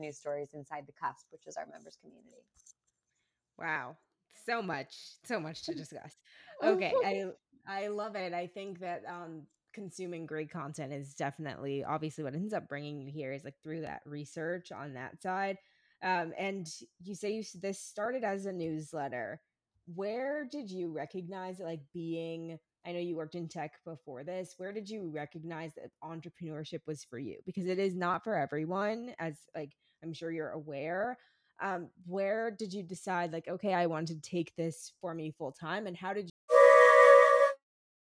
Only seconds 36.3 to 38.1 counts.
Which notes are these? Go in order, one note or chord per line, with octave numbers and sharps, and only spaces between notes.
B4 C#5 D#5 D6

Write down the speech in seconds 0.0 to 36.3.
news stories inside the cusp which is our members community. Wow. So much so much to discuss. Okay i i love it. I think that um consuming great content is definitely obviously what ends up bringing you here is like through that research on that side. Um and you say you this started as a newsletter. Where did you recognize like being I know you worked in tech before this. Where did you recognize that entrepreneurship was for you? Because it is not for everyone, as like I'm sure you're aware um, where did you decide like okay i want to take this for me full time and how did